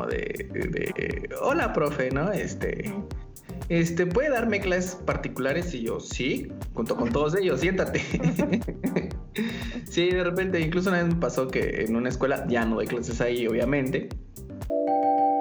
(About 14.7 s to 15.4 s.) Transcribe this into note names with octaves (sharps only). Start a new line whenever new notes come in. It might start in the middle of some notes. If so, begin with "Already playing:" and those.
Already playing: D4 F4 B4 D5 E5
G5
G5
G5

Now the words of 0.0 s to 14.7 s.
de, de, hola, profe, ¿no? Este, este, ¿puede darme clases particulares? Y yo, sí, junto con todos ellos, siéntate. sí, de repente, incluso una vez me pasó que en una escuela, ya no doy clases ahí, obviamente.